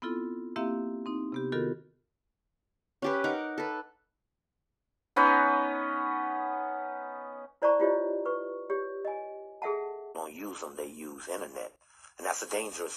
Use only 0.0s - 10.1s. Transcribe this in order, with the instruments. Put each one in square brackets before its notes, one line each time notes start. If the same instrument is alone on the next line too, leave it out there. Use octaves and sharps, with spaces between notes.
[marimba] B3 C4 E4 F4 A4
A#3 C4 E4 G4 E5 F5
C4 D#4
C3 B3 G4
D#3 B3 F4 F#4 A4 A#4
[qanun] C#4 G4 B4
D#4 A#4 F#5 D6
A4 B4
[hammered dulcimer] B3 C#4 D#4 B4
[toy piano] E4 C5 D5 A5 A#5 C#6
E4 F4 G4 C5 C#5 D#5
B4 C#6
G4 C#5
D#5 G#5
G#4 A4 E5 F#5 A5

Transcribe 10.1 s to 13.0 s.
don't use them, they use internet. And that's a dangerous